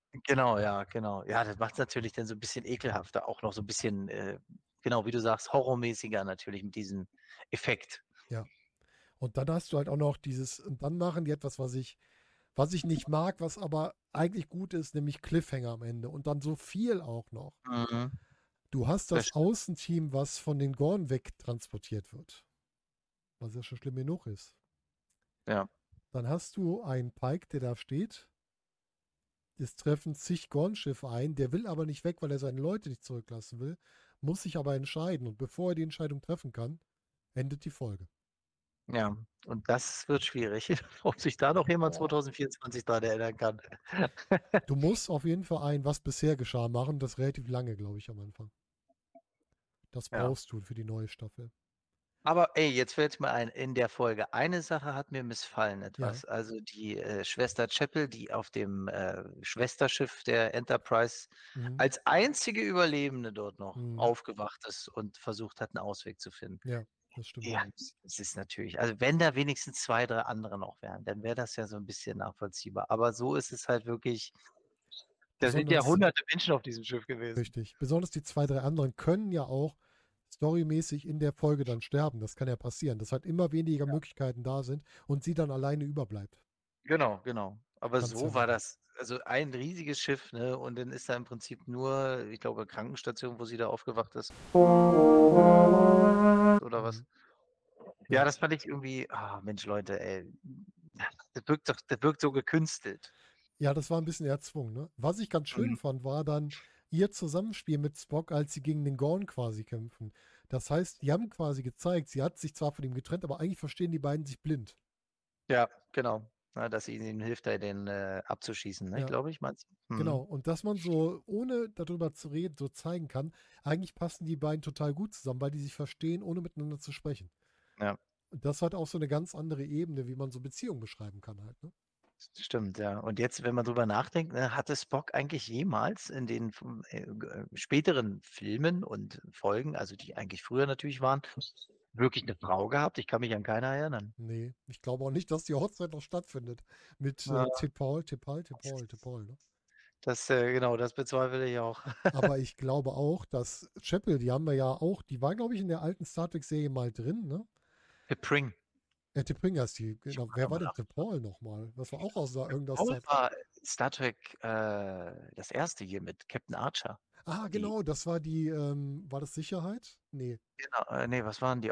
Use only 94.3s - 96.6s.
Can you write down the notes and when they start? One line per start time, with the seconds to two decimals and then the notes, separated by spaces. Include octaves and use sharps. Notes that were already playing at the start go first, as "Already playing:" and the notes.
94.54 F3 A#3
94.93 D#3
95.31 F3 G#3
95.69 F#3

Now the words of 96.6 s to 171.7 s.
oder was. Mhm. Ja, Ja. das fand ich irgendwie, ah, Mensch, Leute, ey, das wirkt doch, das wirkt so gekünstelt. Ja, das war ein bisschen erzwungen. Ne? Was ich ganz schön Mhm. fand, war dann ihr Zusammenspiel mit Spock, als sie gegen den Gorn quasi kämpfen. Das heißt, die haben quasi gezeigt, sie hat sich zwar von ihm getrennt, aber eigentlich verstehen die beiden sich blind. Ja, genau. Na, dass sie ihnen hilft, da den äh, abzuschießen, ne? Ja. Glaube ich, meinst du? Mhm. Genau. Und dass man so, ohne darüber zu reden, so zeigen kann, eigentlich passen die beiden total gut zusammen, weil die sich verstehen, ohne miteinander zu sprechen. Ja. Das hat auch so eine ganz andere Ebene, wie man so Beziehungen beschreiben kann halt. Ne? Stimmt, ja. Und jetzt, wenn man drüber nachdenkt, ne, hatte Spock eigentlich jemals in den äh, äh, späteren Filmen und Folgen, also die eigentlich früher natürlich waren, wirklich eine Frau gehabt? Ich kann mich an keiner erinnern. Nee, ich glaube auch nicht, dass die Hochzeit noch stattfindet. Mit äh, T'Pol, T'Pol, T'Pol, T'Pol. Ne? Das, äh, genau, das bezweifle ich auch. Aber ich glaube auch, dass Chapel, die haben wir ja auch, die war, glaube ich, in der alten Star Trek-Serie mal drin, ne? Pring. Äh, T'Pring heißt die. Genau. Wer war denn T'Pol nochmal? Das war auch aus der- irgendeiner Paul war Star Trek, äh, das erste hier mit Captain Archer. Ah, die- genau, das war die, ähm, war das Sicherheit? Nee, Genau, äh, nee, was waren die?